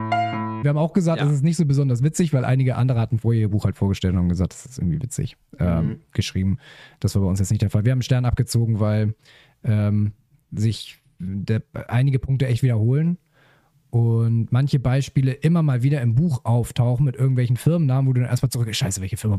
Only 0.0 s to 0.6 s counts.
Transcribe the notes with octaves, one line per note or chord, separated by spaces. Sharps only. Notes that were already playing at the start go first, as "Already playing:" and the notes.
Already playing: A2
F5
A2